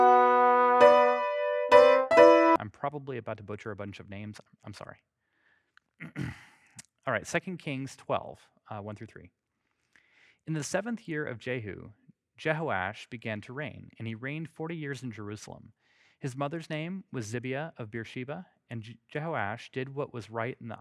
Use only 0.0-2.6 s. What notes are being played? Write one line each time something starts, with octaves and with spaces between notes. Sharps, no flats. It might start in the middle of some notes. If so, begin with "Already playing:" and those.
Already playing: B3 F#4
B4 D5
C4 B4 D5
E5
E4 B4 D5